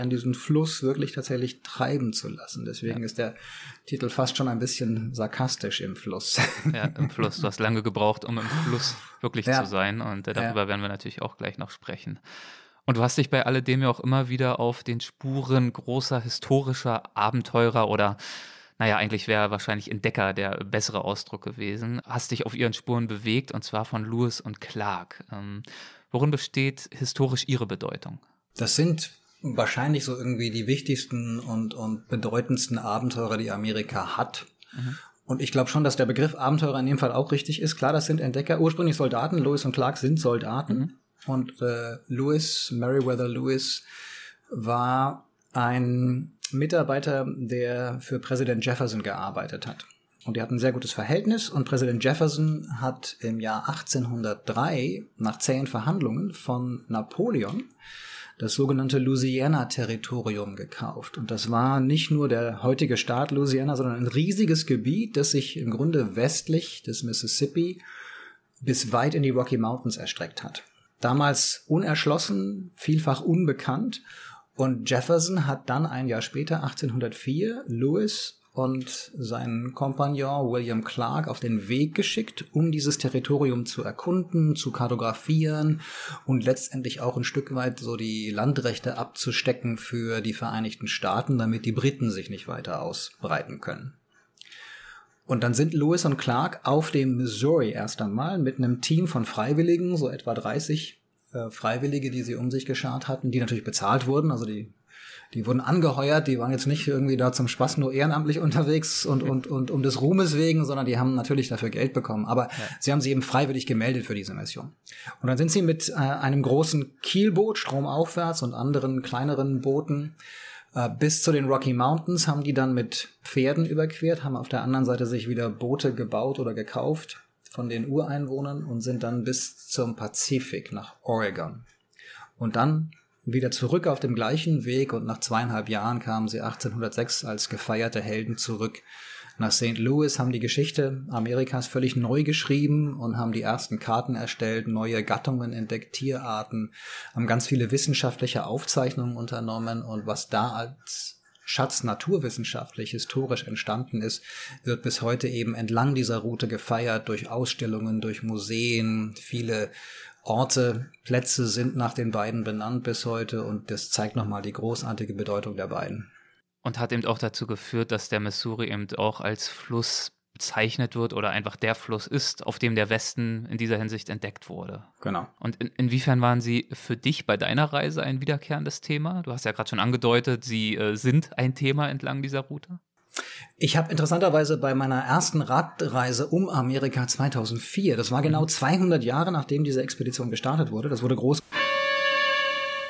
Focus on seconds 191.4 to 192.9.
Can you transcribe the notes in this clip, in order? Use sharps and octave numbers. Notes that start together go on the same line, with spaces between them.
C#5 D5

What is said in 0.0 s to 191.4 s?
in diesen Fluss wirklich tatsächlich treiben zu lassen. Deswegen ja. ist der Titel fast schon ein bisschen sarkastisch im Fluss. Ja, im Fluss. Du hast lange gebraucht, um im Fluss wirklich ja. zu sein. Und äh, darüber ja. werden wir natürlich auch gleich noch sprechen. Und du hast dich bei alledem ja auch immer wieder auf den Spuren großer historischer Abenteurer oder naja, eigentlich wäre wahrscheinlich Entdecker der bessere Ausdruck gewesen, hast dich auf ihren Spuren bewegt und zwar von Lewis und Clark. Ähm, worin besteht historisch ihre Bedeutung? Das sind wahrscheinlich so irgendwie die wichtigsten und, und bedeutendsten Abenteurer, die Amerika hat. Mhm. Und ich glaube schon, dass der Begriff Abenteurer in dem Fall auch richtig ist. Klar, das sind Entdecker, ursprünglich Soldaten. Lewis und Clark sind Soldaten. Mhm. Und äh, Lewis, Meriwether Lewis, war ein Mitarbeiter, der für Präsident Jefferson gearbeitet hat. Und die hatten ein sehr gutes Verhältnis und Präsident Jefferson hat im Jahr 1803 nach zähen Verhandlungen von Napoleon das sogenannte Louisiana-Territorium gekauft. Und das war nicht nur der heutige Staat Louisiana, sondern ein riesiges Gebiet, das sich im Grunde westlich des Mississippi bis weit in die Rocky Mountains erstreckt hat. Damals unerschlossen, vielfach unbekannt und Jefferson hat dann ein Jahr später, 1804, Lewis und seinen Kompagnon William Clark auf den Weg geschickt, um dieses Territorium zu erkunden, zu kartografieren und letztendlich auch ein Stück weit so die Landrechte abzustecken für die Vereinigten Staaten, damit die Briten sich nicht weiter ausbreiten können. Und dann sind Lewis und Clark auf dem Missouri erst einmal mit einem Team von Freiwilligen, so etwa 30 äh, Freiwillige, die sie um sich geschart hatten, die natürlich bezahlt wurden, also die die wurden angeheuert, die waren jetzt nicht irgendwie da zum Spaß nur ehrenamtlich unterwegs und, und, und um des Ruhmes wegen, sondern die haben natürlich dafür Geld bekommen. Aber ja. sie haben sich eben freiwillig gemeldet für diese Mission. Und dann sind sie mit äh, einem großen Kielboot stromaufwärts und anderen kleineren Booten äh, bis zu den Rocky Mountains, haben die dann mit Pferden überquert, haben auf der anderen Seite sich wieder Boote gebaut oder gekauft von den Ureinwohnern und sind dann bis zum Pazifik nach Oregon. Und dann wieder zurück auf dem gleichen Weg und nach zweieinhalb Jahren kamen sie 1806 als gefeierte Helden zurück nach St. Louis, haben die Geschichte Amerikas völlig neu geschrieben und haben die ersten Karten erstellt, neue Gattungen entdeckt, Tierarten, haben ganz viele wissenschaftliche Aufzeichnungen unternommen und was da als Schatz naturwissenschaftlich, historisch entstanden ist, wird bis heute eben entlang dieser Route gefeiert durch Ausstellungen, durch Museen. Viele Orte, Plätze sind nach den beiden benannt bis heute und das zeigt nochmal die großartige Bedeutung der beiden. Und hat eben auch dazu geführt, dass der Missouri eben auch als Fluss bezeichnet wird oder einfach der Fluss ist, auf dem der Westen in dieser Hinsicht entdeckt wurde. Genau. Und in, inwiefern waren sie für dich bei deiner Reise ein wiederkehrendes Thema? Du hast ja gerade schon angedeutet, sie äh, sind ein Thema entlang dieser Route. Ich habe interessanterweise bei meiner ersten Radreise um Amerika 2004, das war genau 200 mhm. Jahre nachdem diese Expedition gestartet wurde, das wurde groß